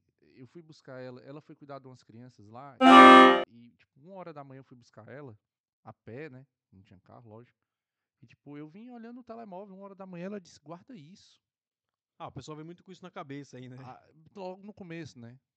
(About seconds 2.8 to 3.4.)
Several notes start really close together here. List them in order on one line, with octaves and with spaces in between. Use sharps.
C4 F3 G3 D#4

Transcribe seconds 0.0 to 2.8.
eu fui buscar ela. Ela foi cuidar de umas crianças lá.